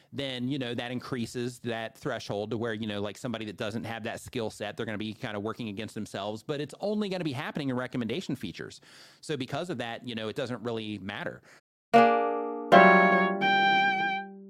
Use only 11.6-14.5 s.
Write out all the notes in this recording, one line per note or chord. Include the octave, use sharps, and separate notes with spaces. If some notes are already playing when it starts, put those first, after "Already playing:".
A#3 D4 G#4
F#3 G3 F4 C#5 E5
G5